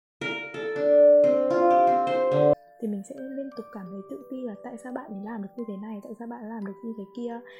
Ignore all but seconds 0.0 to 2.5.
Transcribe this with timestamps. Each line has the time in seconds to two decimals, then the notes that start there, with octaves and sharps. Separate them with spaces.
0.21 A#4
0.54 A4
0.76 D4
1.24 C4
1.50 F4
1.70 G4
1.87 C4
2.07 C5
2.32 D3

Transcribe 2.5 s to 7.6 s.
thì mình sẽ liên tục cảm thấy tự ti là tại sao bạn ấy làm được như thế này, tại sao bạn làm được như thế kia.